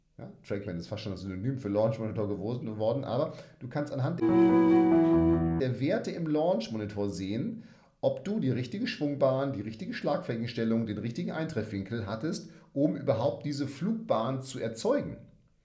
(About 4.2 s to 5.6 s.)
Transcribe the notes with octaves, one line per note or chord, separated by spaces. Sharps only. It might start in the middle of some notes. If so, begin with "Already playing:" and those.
Already playing: A#2 B3 E4 F#4
F#3
B3
F#4
E3
E2
E2